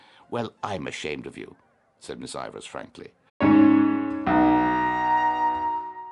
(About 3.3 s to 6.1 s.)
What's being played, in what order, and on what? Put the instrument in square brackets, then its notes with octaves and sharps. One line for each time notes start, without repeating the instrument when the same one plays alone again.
[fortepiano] G#2 C#4 C#5
[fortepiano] B1 [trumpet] A#5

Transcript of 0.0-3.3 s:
Well, I'm ashamed of you said Miss Ivors frankly.